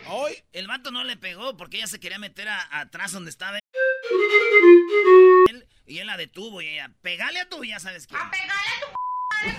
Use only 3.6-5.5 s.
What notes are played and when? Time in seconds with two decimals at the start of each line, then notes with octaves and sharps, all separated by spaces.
3.74 C5
4.03 A#4
4.12 F#4
4.17 G#4
4.28 G#4
4.39 A#4
4.49 G#4
4.60 F4
4.89 G#4
5.04 F#4